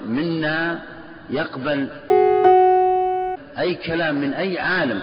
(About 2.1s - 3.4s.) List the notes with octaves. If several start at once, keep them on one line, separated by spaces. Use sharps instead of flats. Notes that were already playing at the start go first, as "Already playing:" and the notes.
Already playing: F#4 G#4
F#4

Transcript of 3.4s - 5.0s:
أي كلام من أي عالم.